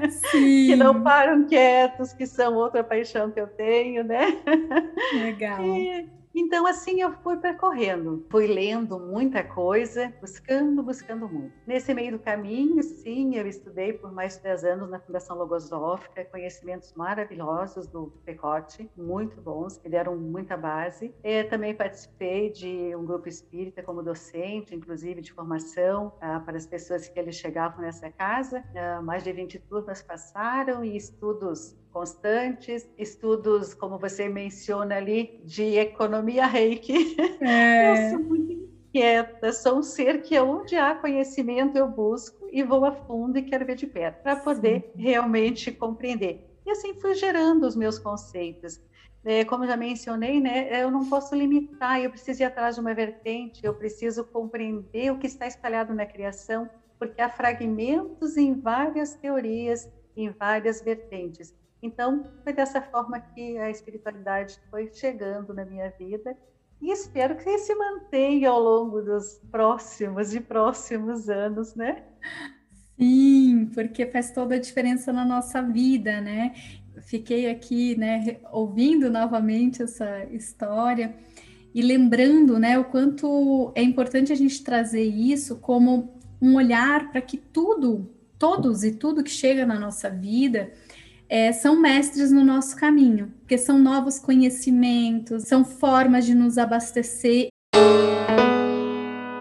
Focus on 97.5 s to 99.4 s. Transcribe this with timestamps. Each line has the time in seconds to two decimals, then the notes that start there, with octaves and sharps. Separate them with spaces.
97.74 G#2 G#3 A3 D4
98.28 A3
98.38 B3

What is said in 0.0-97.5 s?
que não param quietos, que são outra paixão que eu tenho, né? Legal. E, então, assim, eu fui percorrendo, fui lendo muita coisa, buscando, buscando muito. Nesse meio do caminho, sim, eu estudei por mais de 10 anos na Fundação Logosófica, conhecimentos maravilhosos do Pecote, muito bons, que deram muita base. Eu também participei de um grupo espírita como docente, inclusive de formação ah, para as pessoas que eles chegavam nessa casa. Ah, mais de 20 turmas passaram e estudos constantes, estudos, como você menciona ali, de economia reiki. É. Eu sou muito inquieta, sou um ser que onde há conhecimento eu busco e vou a fundo e quero ver de perto, para poder Sim. realmente compreender. E assim fui gerando os meus conceitos. É, como já mencionei, né, eu não posso limitar, eu preciso ir atrás de uma vertente, eu preciso compreender o que está espalhado na criação, porque há fragmentos em várias teorias, em várias vertentes. Então, foi dessa forma que a espiritualidade foi chegando na minha vida e espero que se mantenha ao longo dos próximos e próximos anos, né? Sim, porque faz toda a diferença na nossa vida, né? Fiquei aqui, né, ouvindo novamente essa história e lembrando, né, o quanto é importante a gente trazer isso como um olhar para que tudo, todos e tudo que chega na nossa vida, é, são mestres no nosso caminho, porque são novos conhecimentos, são formas de nos abastecer